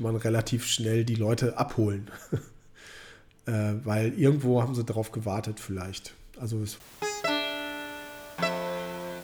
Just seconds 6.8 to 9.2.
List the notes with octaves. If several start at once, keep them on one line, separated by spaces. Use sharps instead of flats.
G#4
D4 E5
F2 E5